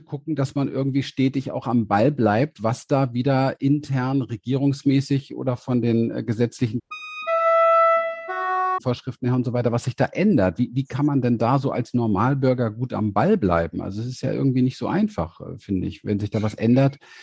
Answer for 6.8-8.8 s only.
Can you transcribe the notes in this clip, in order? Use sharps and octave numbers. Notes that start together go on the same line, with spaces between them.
D#6
E5
F#4